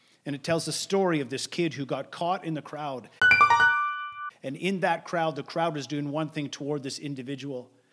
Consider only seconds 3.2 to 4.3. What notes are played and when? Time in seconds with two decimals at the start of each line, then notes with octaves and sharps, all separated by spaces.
3.22 F#6
3.31 D7
3.41 D6
3.50 A#5
3.60 F#6